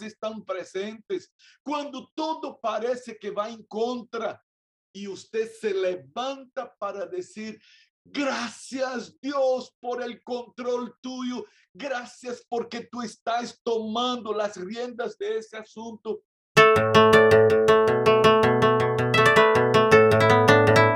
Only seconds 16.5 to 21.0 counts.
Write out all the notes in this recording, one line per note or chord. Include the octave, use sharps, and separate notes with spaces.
A3 A4
A2
A3
A2 D5
A2
A2
A3
B2
A3
A3
B2
A3
B2
B2
A3 E5
D5
A3 B4
B2
A3
A2 A4
A2
E4
B3
A2 D4
A2
E4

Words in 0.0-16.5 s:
están presentes, cuando todo parece que va en contra. Y usted se levanta para decir, Gracias Dios por el control tuyo. Gracias porque tú estás tomando las riendas de ese asunto.